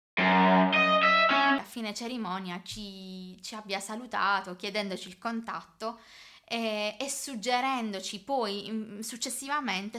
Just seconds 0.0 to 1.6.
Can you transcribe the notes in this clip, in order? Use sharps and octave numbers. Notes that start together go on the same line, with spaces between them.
F#2
D#5
E5
C#4